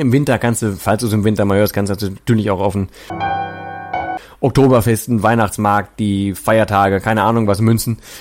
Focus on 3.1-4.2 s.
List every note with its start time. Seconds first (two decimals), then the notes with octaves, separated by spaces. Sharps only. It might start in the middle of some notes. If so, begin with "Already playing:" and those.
Already playing: G2 E3 F#5
3.20 G5
3.93 F#5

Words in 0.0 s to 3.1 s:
Im Winter kannst du, falls du es im Winter mal hörst, kannst du natürlich auch auf den